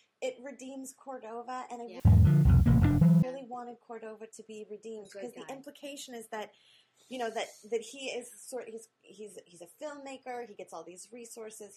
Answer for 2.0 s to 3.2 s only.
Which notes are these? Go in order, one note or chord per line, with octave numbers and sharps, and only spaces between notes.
E2 G#2 D#3
D3 F3
C2 F2 B2
A1 C3 A#3
F1 F#2 A#2 D4
E3 F#3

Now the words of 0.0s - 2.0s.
It redeems Cordova, and I Yeah.